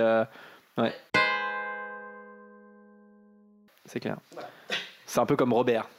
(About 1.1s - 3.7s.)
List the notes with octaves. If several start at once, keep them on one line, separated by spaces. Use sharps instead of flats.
G#3 B4 C5